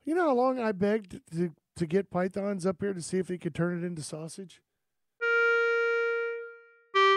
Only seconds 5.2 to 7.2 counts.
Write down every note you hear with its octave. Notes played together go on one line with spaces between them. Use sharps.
A#4
G4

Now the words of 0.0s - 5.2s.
You know how long I begged to to get pythons up here to see if he could turn it into sausage.